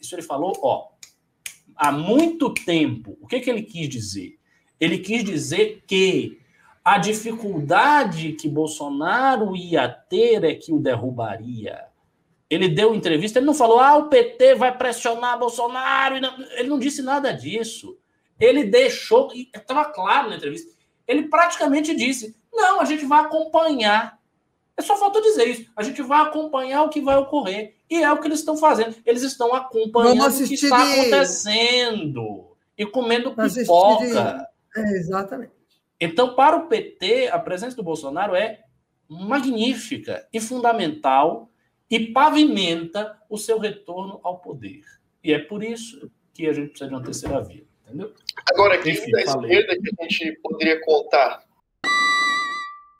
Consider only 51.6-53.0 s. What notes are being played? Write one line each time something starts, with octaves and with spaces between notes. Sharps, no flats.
D6 B6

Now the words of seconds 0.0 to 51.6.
Isso ele falou, ó, há muito tempo. O que, que ele quis dizer? Ele quis dizer que a dificuldade que Bolsonaro ia ter é que o derrubaria. Ele deu entrevista, ele não falou, ah, o PT vai pressionar Bolsonaro. Ele não disse nada disso. Ele deixou, estava claro na entrevista, ele praticamente disse: não, a gente vai acompanhar. É só falta dizer isso. A gente vai acompanhar o que vai ocorrer. E é o que eles estão fazendo. Eles estão acompanhando o que está de... acontecendo. E comendo pipoca. De... É, exatamente. Então, para o PT, a presença do Bolsonaro é magnífica e fundamental e pavimenta o seu retorno ao poder. E é por isso que a gente precisa de uma terceira via. Entendeu? Agora, quem Enfim, da esquerda que a gente poderia contar